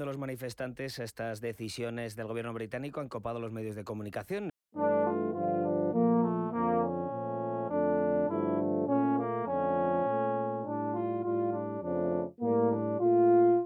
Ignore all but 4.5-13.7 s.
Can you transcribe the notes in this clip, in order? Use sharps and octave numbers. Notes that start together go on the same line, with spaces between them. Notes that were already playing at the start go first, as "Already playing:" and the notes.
G2 E3 A3 D4
F4
G2 D3 F3 F4
D4
A#2 F3 A3 A#3
A3
F2 D3 F3 A#3
C#4
A#2 F3 A3
F2 D3 A3 D4
G2 D3 F3 A3 E4
A#2 A3 C#4
A#3
F2 D3 F3 A3 C#4
A#2 A3
A2 G3 D4
F4
A2 G3 F4
D4
F2 C#3 F3 A3 D4
A2 G3 A#3
D4
A#2 A3 F4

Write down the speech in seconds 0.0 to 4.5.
de los manifestantes a estas decisiones del gobierno británico han copado los medios de comunicación.